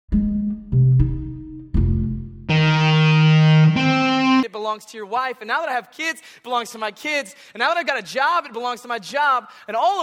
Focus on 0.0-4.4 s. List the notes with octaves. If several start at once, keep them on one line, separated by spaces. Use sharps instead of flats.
G#3 A#3
C3
D#4
F1 F4
D#3
C4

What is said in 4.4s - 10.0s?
it belongs to your wife. And now that I have kids, it belongs to my kids. And now that I've got a job, it belongs to my job. And all